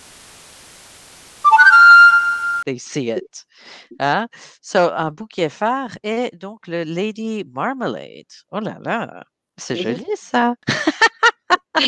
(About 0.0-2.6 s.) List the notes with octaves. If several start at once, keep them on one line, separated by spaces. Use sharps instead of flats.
D6
A5
F#6
G6
F6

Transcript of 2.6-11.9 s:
They see it. Hein? So, un bouquet phare est donc le Lady Marmalade. Oh là là, c'est joli ça.